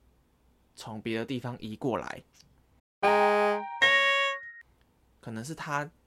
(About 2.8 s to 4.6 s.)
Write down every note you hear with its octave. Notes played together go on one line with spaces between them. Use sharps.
G#3 G5 A#5
C#5 A#6